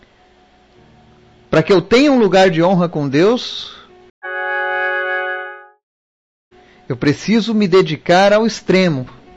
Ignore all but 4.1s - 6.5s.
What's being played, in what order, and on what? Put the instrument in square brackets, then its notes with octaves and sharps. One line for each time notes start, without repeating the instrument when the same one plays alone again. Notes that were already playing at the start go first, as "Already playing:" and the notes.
[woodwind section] F#4 G#4 C#5 F#5 G#5